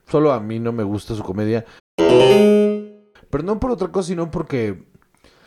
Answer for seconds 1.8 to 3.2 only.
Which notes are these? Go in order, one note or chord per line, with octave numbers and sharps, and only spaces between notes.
E2
B2
C3
G#3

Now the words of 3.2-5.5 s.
Pero no por otra cosa, sino porque...